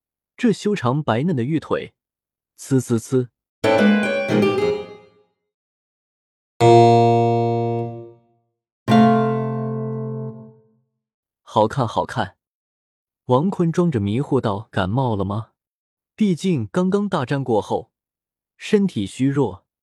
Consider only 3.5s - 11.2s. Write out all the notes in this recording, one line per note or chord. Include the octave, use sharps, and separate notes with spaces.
C4 D4 E4 A4 C#5 G5
G#3 A#3 B4
C#5 G5
B2 D#3 F3 F#3 G#3 A#3
G4
F2 G#4
A#2
C3 A3 F5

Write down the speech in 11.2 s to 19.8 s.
好看好看。王坤装着迷糊道：“感冒了吗？毕竟刚刚大战过后，身体虚弱，